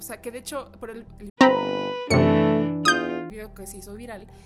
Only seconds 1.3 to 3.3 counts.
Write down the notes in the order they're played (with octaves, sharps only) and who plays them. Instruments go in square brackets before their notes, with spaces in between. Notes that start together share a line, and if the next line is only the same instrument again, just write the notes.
[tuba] G1 [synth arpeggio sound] C4 [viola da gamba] B4 [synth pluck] A#5 B5
[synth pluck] F#2 C3 [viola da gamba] E3 D4 [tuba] A3 [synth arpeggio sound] C#7
[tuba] E2 [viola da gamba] F4 [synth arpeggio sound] D#6 G6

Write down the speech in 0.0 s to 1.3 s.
sea, que de hecho, por el, el